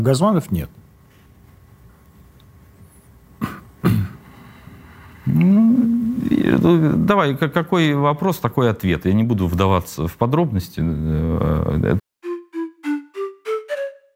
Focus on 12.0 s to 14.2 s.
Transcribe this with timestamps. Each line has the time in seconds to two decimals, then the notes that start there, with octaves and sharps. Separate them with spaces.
12.23 F4
12.53 E4
12.84 D4
13.15 G4
13.46 A4
13.69 D5
13.76 C#5